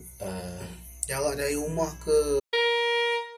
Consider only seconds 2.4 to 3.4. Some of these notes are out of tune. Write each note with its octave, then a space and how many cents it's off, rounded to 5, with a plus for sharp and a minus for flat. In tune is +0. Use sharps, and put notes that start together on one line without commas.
A#4 +20